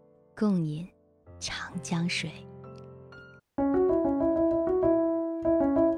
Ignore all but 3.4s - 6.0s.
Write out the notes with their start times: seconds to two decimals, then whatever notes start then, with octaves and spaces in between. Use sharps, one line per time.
3.58 C#4
3.74 F#4
3.89 E4
4.05 C#4
4.20 E4
4.36 E4
4.51 E4
4.67 F#4
4.83 E4
5.45 E4
5.60 C#4
5.76 E4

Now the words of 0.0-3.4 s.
共饮长江水。